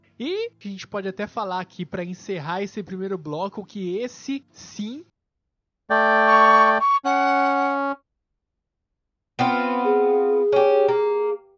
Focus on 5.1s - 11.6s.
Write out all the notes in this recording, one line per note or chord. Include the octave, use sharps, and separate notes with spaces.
A3 D5 G5
C#6
C#6
C#4 F#5
B3 C4 F4
G#4
C#4 G4
A#3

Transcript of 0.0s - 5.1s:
E a gente pode até falar aqui para encerrar esse primeiro bloco que esse sim,